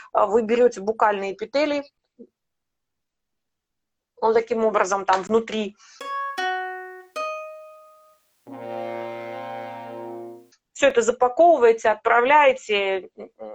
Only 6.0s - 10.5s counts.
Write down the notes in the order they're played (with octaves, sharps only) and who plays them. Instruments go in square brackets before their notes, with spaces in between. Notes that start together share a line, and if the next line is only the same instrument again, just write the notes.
[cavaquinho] C#5
F#4
D#5
[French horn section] A#2 C4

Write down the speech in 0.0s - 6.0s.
а, вы берете букальные эпителий, он таким образом там внутри